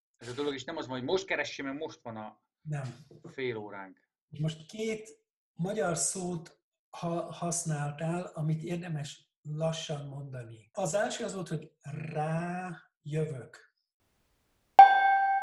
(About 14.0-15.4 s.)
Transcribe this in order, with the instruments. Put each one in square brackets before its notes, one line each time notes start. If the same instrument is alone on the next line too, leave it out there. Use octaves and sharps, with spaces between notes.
[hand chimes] G5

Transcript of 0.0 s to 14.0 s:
Ez a dolog is nem az, hogy most keressem, mert most van a nem. fél óránk. Most két magyar szót ha használtál, amit érdemes lassan mondani. Az első az volt, hogy rá jövök,